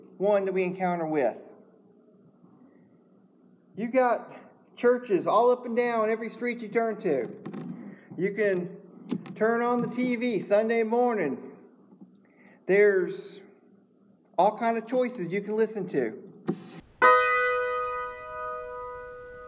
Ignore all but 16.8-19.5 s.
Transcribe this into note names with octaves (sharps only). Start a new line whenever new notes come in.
B4 D#5